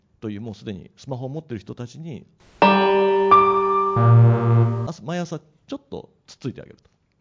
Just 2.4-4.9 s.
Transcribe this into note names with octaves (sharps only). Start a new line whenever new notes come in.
G3 A#5
D6
A#2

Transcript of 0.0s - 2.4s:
というもうすでにスマホを持っている人たちに